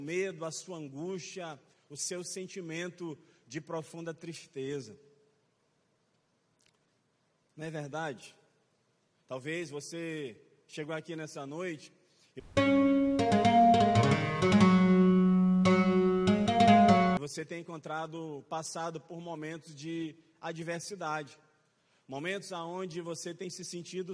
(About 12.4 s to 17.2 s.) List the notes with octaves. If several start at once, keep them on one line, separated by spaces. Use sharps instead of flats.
C#4
A#3
G#3
A#3
A#3
G#3
A#2
C#3
D#3
F#3
G#3
F#3
F#3
G#3
A#3
A#3
G#3
F#3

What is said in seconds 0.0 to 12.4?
medo, a sua angústia, o seu sentimento de profunda tristeza. Não é verdade? Talvez você chegou aqui nessa noite e